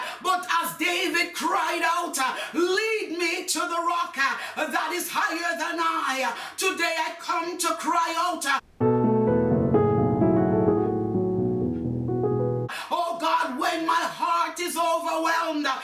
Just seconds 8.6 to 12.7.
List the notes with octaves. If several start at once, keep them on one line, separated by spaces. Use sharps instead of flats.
B2 A4
A3
E2 B4
F#1
A2 G#4
B1
F#3 E4
F#4
A2
A4
A2 G#4
F#4
G#4
A2
F#3
B1
E2
E1
E2 F#4
G#4
E1
B4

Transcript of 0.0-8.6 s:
But as David cried out, Uh, lead me to the rock uh, that is higher than I. Uh, today I come to cry out,